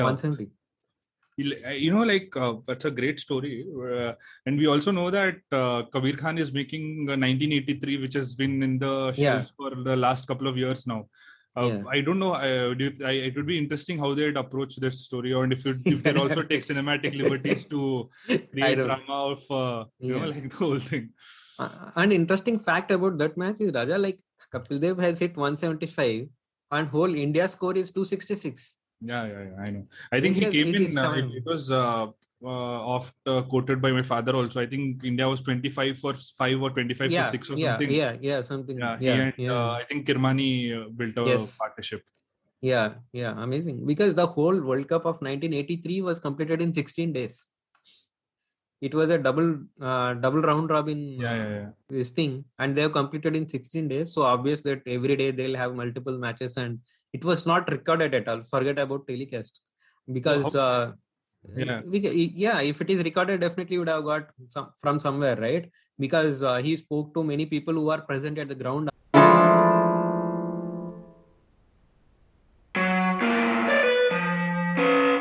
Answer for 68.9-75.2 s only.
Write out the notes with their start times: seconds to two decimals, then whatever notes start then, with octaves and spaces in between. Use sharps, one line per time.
69.14 E3 F3 G#3 A3 D4 E4
72.76 F#3
73.21 A2 A#3
73.68 C#5 D5
73.83 B4
74.11 F3
74.77 C#4 B4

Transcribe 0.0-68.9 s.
170 you know like uh, that's a great story uh, and we also know that uh, kabir khan is making 1983 which has been in the yeah. for the last couple of years now uh, yeah. I don't know. Uh, do you, I, it would be interesting how they'd approach this story, or if, it, if they also take cinematic liberties to create drama of uh, you know like the whole thing. Uh, an interesting fact about that match is Raja, like Kapil Dev has hit 175, and whole India score is 266. Yeah, yeah, yeah, I know. I think he came in. Uh, it, was uh, uh, oft uh, quoted by my father also. I think India was 25 for 5 or 25 yeah, for 6 or yeah, something. Yeah, yeah, something. Yeah, yeah, and, yeah. Uh, I think Kirmani uh, built a yes. partnership. Yeah, yeah, amazing. Because the whole World Cup of 1983 was completed in 16 days it was a double uh, double round robin yeah, yeah, yeah. this thing and they have completed in 16 days so obvious that every day they'll have multiple matches and it was not recorded at all forget about telecast because uh, yeah. yeah if it is recorded definitely would have got some from somewhere right? Because uh, he spoke to many people who are present at the ground